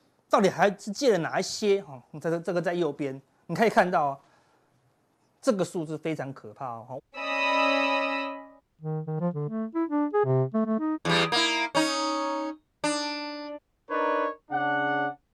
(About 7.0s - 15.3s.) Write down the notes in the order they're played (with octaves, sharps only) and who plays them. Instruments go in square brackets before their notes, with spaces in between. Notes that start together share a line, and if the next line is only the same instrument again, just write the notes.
[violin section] C#4 D5 D#5 B5 D#6 E6
[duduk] D#3
D#3
F3
D3
A3
E4
D4
G#4
C3
A3
A3
D#4
[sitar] E2 G3
A#3 E4
C#4 D#4
D4
[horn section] D4 D#4 A#4 B4 C#5 D5
C#3 D4 F#5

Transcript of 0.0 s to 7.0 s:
到底还是借了哪一些？哈，这个这个在右边，你可以看到，这个数字非常可怕哦。